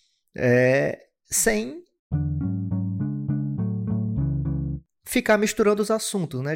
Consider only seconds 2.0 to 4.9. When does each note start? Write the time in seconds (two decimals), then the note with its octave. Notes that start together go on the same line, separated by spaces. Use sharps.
2.12 E2 D3 A3 D4
2.41 G#2 F#3 C#4
2.71 G#2 F#3 C#4
3.00 C#3 G#3 D4
3.28 C#3 G#3 D4
3.58 A2 F#3 A3
3.87 A2 F#3 A3
4.16 C#2 C#3 E3
4.45 C#2 C#3 E3